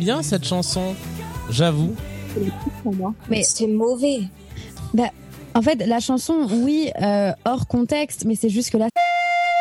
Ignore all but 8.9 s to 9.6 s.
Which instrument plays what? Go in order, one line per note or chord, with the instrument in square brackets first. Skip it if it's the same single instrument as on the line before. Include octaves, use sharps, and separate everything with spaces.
[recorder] F5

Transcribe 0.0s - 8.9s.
bien cette chanson, j'avoue. Mais c'est mauvais. Bah, en fait, la chanson, oui, euh, hors contexte, mais c'est juste que là,